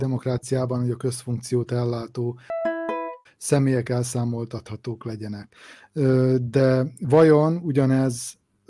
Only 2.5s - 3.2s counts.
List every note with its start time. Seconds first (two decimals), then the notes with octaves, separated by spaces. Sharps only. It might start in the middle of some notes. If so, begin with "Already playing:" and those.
Already playing: E5
2.65 E4
2.89 B4